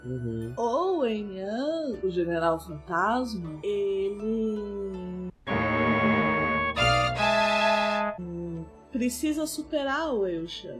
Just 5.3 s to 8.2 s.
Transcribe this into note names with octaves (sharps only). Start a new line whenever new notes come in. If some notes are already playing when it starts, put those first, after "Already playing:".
D#2 A2 C#5 C#6
B1 D5 F5 D#6 F6
G#3 E5 G#5 A5